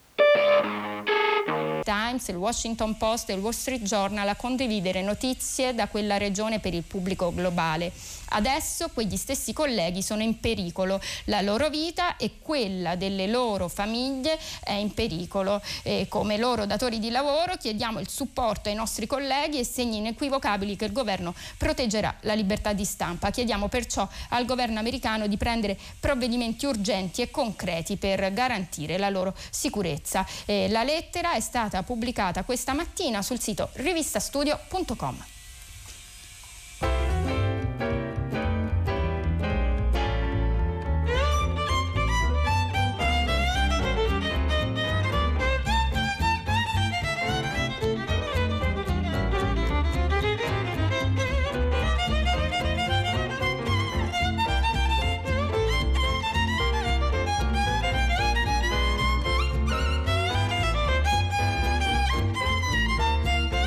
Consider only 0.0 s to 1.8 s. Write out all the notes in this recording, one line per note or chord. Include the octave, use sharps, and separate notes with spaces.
D5
C#2 D5
G#2
G#4 A4
D#2